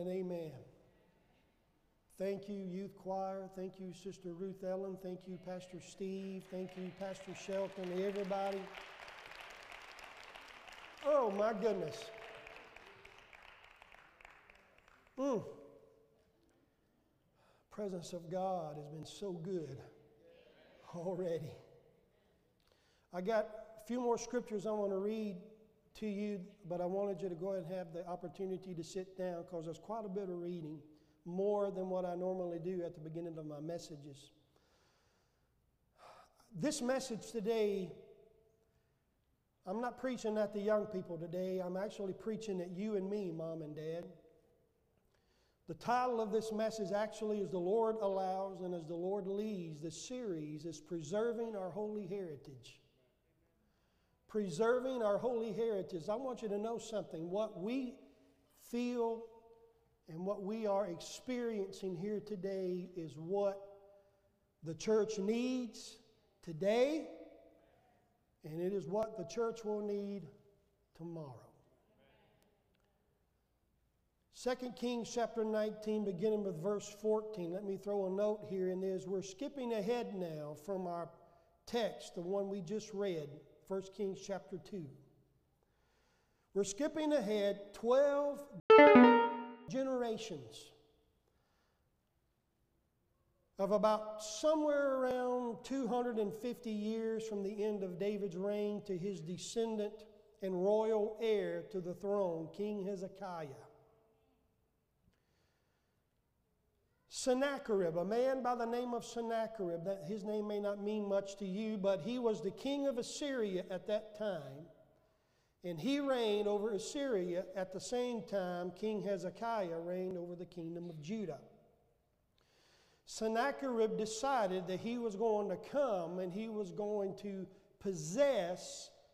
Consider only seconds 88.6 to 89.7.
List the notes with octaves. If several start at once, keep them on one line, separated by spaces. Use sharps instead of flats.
A4
D4
G#4
B3
A#4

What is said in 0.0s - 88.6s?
and amen. Thank you, youth choir. Thank you, Sister Ruth Ellen. Thank you, Pastor Steve. Thank you, Pastor Shelton, everybody. Oh, my goodness. Mm. Presence of God has been so good already. I got a few more scriptures I want to read to you, but I wanted you to go ahead and have the opportunity to sit down because there's quite a bit of reading, more than what I normally do at the beginning of my messages. This message today, I'm not preaching at the young people today. I'm actually preaching at you and me, mom and dad. The title of this message actually, is the Lord allows and as the Lord leads, the series is Preserving Our Holy Heritage preserving our holy heritage, I want you to know something. What we feel and what we are experiencing here today is what the church needs today, and it is what the church will need tomorrow. 2 Kings chapter 19, beginning with verse 14. Let me throw a note here, and is we're skipping ahead now from our text, the one we just read. 1 Kings chapter 2. We're skipping ahead 12